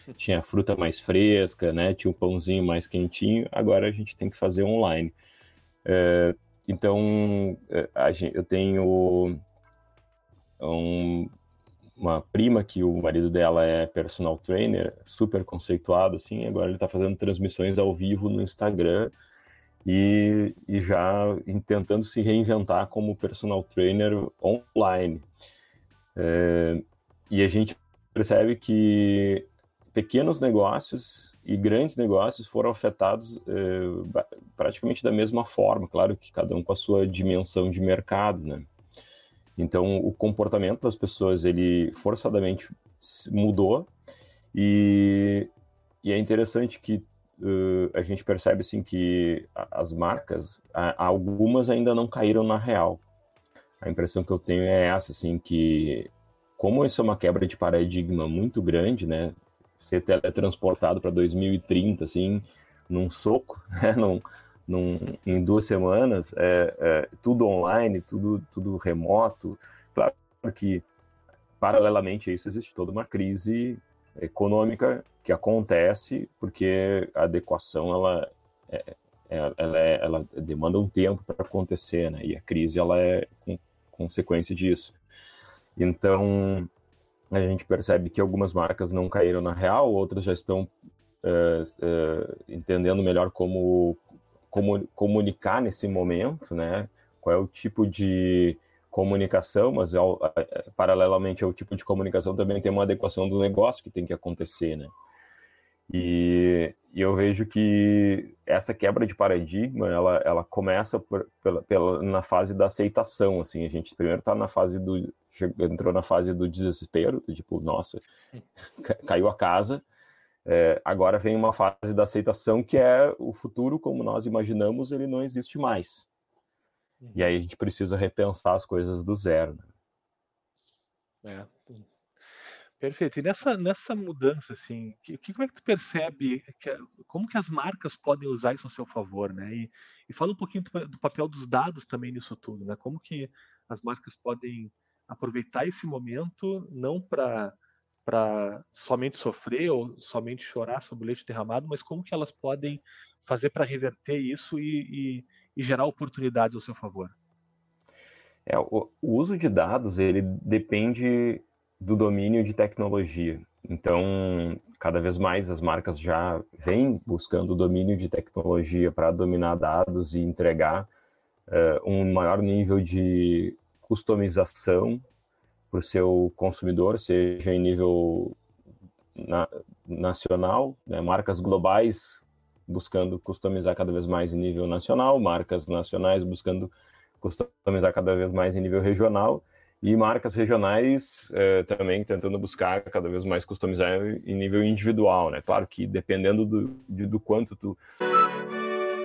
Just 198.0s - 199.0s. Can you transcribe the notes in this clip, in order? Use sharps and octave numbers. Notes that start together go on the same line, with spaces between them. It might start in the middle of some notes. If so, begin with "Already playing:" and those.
Already playing: D3 F#3 A3 F#4 B4
E6
A3 F#4 D5